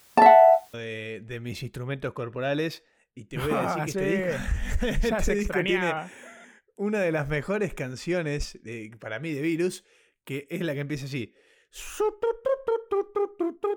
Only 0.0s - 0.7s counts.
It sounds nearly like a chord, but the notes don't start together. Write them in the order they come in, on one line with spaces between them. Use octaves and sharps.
A5 E5 F#5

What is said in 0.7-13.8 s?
de mis instrumentos corporales y te voy a decir Ah, que sí. este disco, Ya este se disco tiene una de las mejores canciones eh, para mí de Virus, que es la que empieza así.